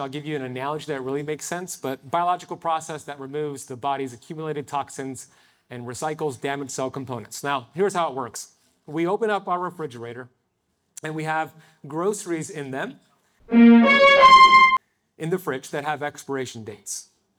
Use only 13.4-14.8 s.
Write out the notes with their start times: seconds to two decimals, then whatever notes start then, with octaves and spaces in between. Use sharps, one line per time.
13.54 A#3
13.87 C#5
14.21 C6